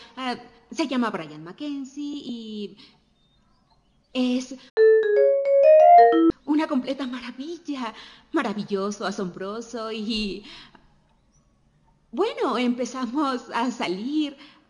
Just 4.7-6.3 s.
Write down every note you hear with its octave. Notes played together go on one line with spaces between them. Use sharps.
A4
G#4
C#5
C#5
D#5
F5
A#4
E4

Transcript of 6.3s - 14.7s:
una completa maravilla, maravilloso, asombroso y bueno, empezamos a salir